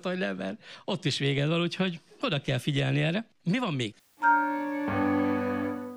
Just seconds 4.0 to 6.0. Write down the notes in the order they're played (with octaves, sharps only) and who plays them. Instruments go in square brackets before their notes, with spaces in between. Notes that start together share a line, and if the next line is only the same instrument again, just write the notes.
[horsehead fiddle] D4 C#5 [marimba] A#5 F6 G6
[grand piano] G2 [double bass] B3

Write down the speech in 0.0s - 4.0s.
hogy nem, mert ott is véged van, úgyhogy oda kell figyelni erre. Mi van még?